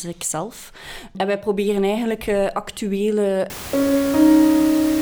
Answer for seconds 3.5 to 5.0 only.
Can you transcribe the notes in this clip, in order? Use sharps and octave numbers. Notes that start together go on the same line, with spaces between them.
C#4
D#4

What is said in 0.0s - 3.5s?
ik zelf. En wij proberen eigenlijk actuele